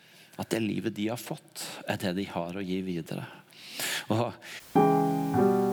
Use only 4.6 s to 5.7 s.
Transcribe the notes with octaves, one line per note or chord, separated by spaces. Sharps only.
C#3 E3 G#3 G5
B2 G3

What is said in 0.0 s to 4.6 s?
At det livet de har fått, er det de har å gi videre. Og